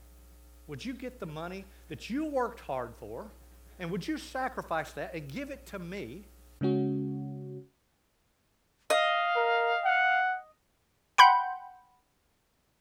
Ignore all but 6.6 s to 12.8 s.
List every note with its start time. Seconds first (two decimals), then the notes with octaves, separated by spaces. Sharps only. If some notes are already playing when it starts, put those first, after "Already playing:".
6.61 C#3 G#3 C#4 F#4
8.90 D#5 F5
9.36 A#4
9.85 F#5
11.18 F#5 G5 B5 C6 G6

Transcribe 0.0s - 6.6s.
Would you get the money that you worked hard for? And would you sacrifice that and give it to me